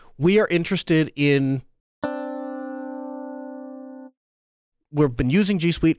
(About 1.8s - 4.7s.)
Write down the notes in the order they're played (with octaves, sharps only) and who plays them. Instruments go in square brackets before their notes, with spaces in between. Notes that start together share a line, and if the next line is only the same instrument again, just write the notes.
[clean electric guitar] C4 D4